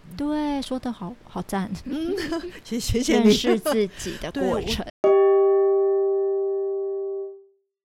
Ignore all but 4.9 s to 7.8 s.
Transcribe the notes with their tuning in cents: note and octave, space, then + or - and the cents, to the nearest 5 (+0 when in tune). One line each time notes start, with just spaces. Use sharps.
G4 +0 D#5 +0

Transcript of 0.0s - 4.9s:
对，说的好好赞。嗯，谢谢谢认识 自己的过程。